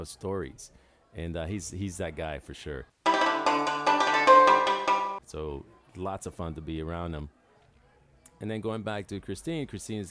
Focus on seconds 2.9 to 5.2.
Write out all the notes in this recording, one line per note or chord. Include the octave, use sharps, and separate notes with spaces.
G3 E4
G4
D3 E4
D3
D3
G3 D4
G4
D3
A4
D3 C5
G3
G3
G3